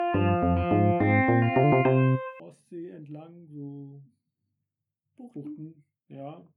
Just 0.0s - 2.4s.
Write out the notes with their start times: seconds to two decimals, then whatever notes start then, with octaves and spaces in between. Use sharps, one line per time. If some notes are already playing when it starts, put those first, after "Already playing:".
Already playing: F4
0.14 G2 F3
0.43 F2
0.57 F3
0.71 G#2
1.00 G#2 C4
1.28 A#2
1.42 F4
1.56 C3
1.64 D3
1.72 C3
1.85 C3 C5